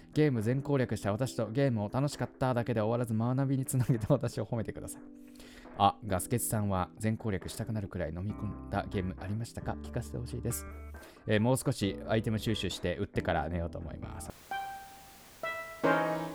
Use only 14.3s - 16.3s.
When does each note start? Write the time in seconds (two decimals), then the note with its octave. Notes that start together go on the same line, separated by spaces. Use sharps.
14.51 G5
15.43 E5
15.84 E3 C#4 D#4 A#4 C5 D#5